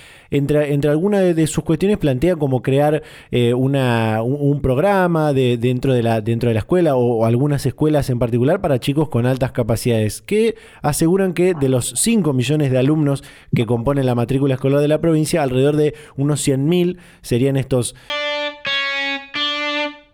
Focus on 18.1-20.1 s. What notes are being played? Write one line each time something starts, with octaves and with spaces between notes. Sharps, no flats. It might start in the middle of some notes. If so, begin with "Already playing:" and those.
Already playing: D4
C#4
D4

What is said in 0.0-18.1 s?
entre, entre algunas de, sus cuestiones plantea como crear eh, una, un, programa de, dentro, de la, dentro de la escuela o, algunas escuelas en particular para chicos con altas capacidades, que aseguran que de los 5 millones de alumnos que componen la matrícula escolar de la provincia, alrededor de unos 100.000 serían estos